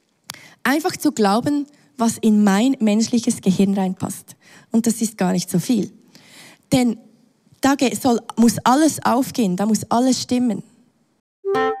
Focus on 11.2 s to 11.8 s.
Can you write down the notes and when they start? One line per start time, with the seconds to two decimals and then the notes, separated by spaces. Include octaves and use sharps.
11.45 G4
11.55 C4 A4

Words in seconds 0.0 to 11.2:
Einfach zu glauben, was in mein menschliches Gehirn reinpasst. Und das ist gar nicht so viel. Denn da soll, muss alles aufgehen, da muss alles stimmen.